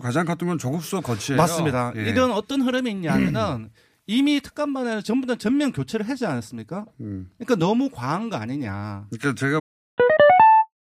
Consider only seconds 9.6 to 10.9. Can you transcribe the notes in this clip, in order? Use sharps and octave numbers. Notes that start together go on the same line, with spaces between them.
B4
D#5
D5
F#5
A5